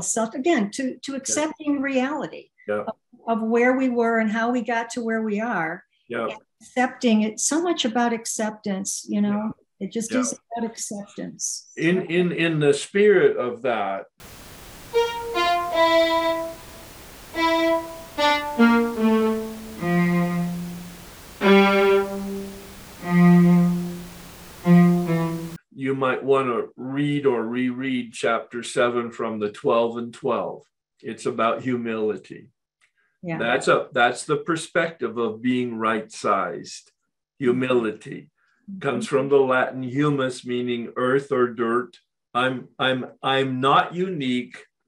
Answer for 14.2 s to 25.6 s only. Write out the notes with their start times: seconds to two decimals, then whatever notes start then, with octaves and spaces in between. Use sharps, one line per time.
14.95 A#4
15.35 F4
15.76 E4
17.38 E4
18.18 D4
18.59 A#3
18.99 A3
19.80 F3
21.42 G3
23.04 F3
24.66 F3
25.06 E3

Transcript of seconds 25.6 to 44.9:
you might want to read or reread chapter seven from the 12 and 12. It's about humility. Yeah. That's a that's the perspective of being right-sized. Humility mm-hmm. comes from the Latin humus, meaning earth or dirt. I'm I'm I'm not unique.